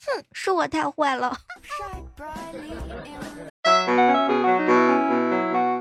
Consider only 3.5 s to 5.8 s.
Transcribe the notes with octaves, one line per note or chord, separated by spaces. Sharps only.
F#3 E5
B2
F#5
C#4 E5
B2 G#4
F#4
F#3
D#4
B2
E4
C#4
B2
F#3
B2 F#4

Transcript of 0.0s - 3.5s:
哼，是我太坏了。